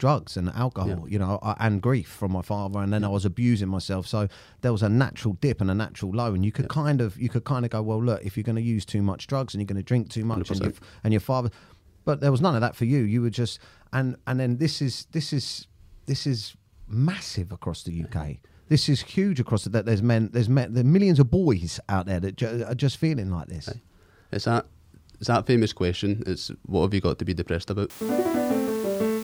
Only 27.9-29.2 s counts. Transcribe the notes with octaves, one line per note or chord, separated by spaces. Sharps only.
A3
B3 D4
F#4
E4
B3 D4
A3 C4
A3
G3
A3